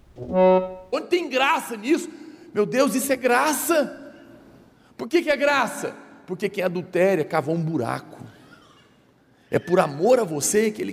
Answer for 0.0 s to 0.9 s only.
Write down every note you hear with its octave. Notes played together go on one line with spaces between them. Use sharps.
B2
E2
F#3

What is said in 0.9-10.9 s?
onde tem graça nisso? Meu Deus, isso é graça. Por que, que é graça? Porque quem adultéria cavou um buraco. É por amor a você que ele